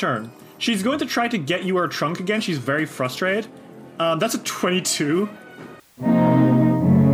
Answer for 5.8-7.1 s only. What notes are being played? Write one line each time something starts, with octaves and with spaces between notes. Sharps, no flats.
C3 F3 A#3 D#4
F#2 C#3 F#3 A3